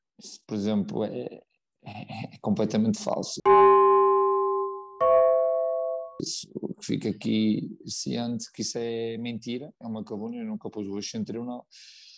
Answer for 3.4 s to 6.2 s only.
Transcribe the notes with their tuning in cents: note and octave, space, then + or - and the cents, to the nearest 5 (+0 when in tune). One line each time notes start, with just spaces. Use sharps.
G4 -5 G#5 +0 C6 +0
C5 -25 E5 +0 C#6 +0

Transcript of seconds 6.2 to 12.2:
Isso, que fica aqui ciente que isso é mentira, é uma calúnia, eu nunca pus o em tribunal.